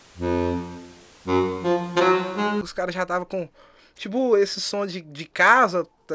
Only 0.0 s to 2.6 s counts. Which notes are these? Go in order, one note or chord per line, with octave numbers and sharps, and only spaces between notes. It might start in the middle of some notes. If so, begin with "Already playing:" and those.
F2
F#2
F3
F3
F#3
G#3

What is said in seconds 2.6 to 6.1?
os caras já tava com, tipo, esse som de, de casa, tá